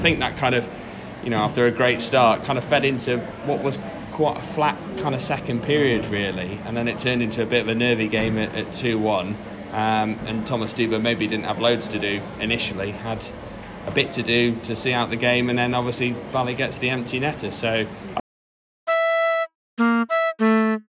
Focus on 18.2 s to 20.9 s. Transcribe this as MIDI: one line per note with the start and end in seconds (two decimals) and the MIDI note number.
18.87 19.43 76
19.78 20.02 58
20.10 20.29 76
20.39 20.74 57